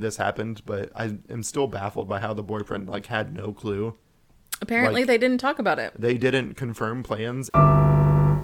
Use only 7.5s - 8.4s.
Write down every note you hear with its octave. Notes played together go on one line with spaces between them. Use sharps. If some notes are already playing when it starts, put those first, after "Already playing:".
D1 G1 E5 D6